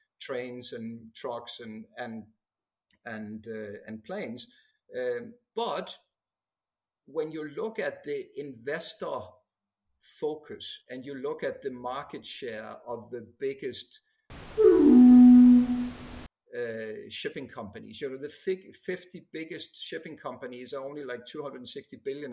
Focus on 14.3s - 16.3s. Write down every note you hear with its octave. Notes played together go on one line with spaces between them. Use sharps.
A4
F#4
E4
D4
B3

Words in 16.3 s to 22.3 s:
uh, shipping companies, you know, the 50 biggest shipping companies are only like 260 billion